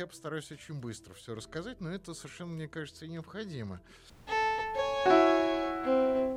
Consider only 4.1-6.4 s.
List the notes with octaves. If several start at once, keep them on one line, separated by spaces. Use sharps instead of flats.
A4
C#5 G#5
E4 F#4
C4